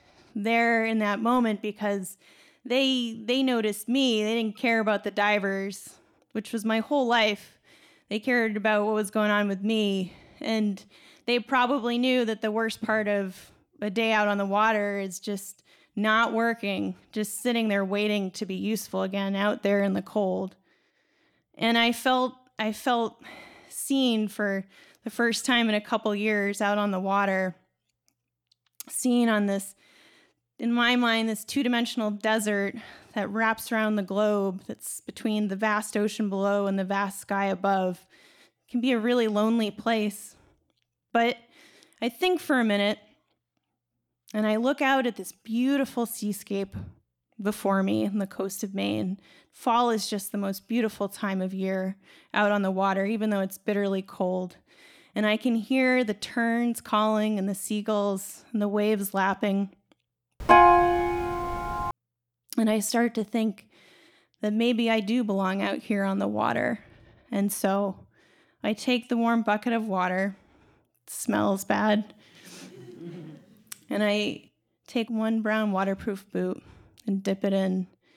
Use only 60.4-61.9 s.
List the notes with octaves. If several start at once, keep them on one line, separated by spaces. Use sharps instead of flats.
F4 F#5 G#5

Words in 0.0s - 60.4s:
there in that moment because they they noticed me. They didn't care about the divers, which was my whole life. They cared about what was going on with me. And they probably knew that the worst part of a day out on the water is just not working, just sitting there waiting to be useful again out there in the cold. And I felt I felt seen for the first time in a couple years out on the water, seen on this, in my mind, this two dimensional desert that wraps around the globe, that's between the vast ocean below and the vast sky above. It can be a really lonely place. But I think for a minute and I look out at this beautiful seascape before me on the coast of Maine. Fall is just the most beautiful time of year out on the water, even though it's bitterly cold. And I can hear the terns calling and the seagulls and the waves lapping.